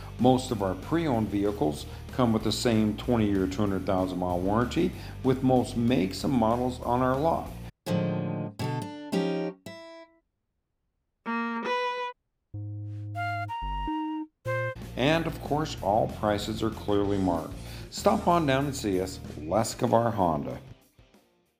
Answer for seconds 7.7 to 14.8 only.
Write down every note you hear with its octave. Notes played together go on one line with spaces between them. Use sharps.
A2 D3 D#3 F3 G#3
B2 D3 A4
D4
F3 C#4 D#4 G4
E4
A#3
B4
G#2
F5
A#5
G1
D#4
A#2 C5